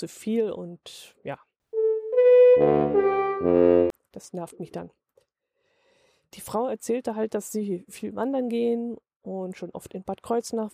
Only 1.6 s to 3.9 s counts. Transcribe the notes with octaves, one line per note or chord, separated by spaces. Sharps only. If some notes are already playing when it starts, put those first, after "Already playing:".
A4
B4
D2
G4
F2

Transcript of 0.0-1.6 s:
zu viel und ja,